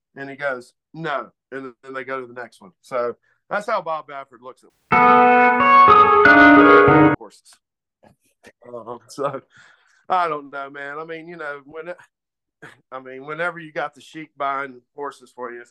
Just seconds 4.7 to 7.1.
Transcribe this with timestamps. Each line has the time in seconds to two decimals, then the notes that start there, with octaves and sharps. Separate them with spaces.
4.92 B3 A4
5.60 C#5
5.88 G#4 A4 D#6
6.25 D4 D#4 F5 F#6
6.57 G#4 A#4 B4 C#5
6.88 D3 D#4